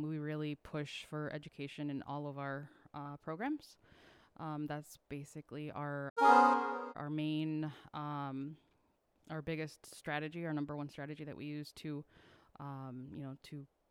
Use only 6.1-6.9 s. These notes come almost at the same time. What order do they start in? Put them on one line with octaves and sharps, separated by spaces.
A#4 C#4 G#4 B3 C5